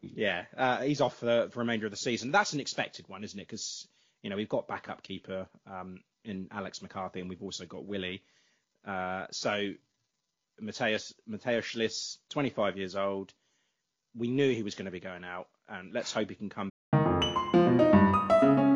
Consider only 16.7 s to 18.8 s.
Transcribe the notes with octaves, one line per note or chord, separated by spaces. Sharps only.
D#3
F2
F#7
C6
F3
B2
D#4
G2
D#6
E5
C#3
C#4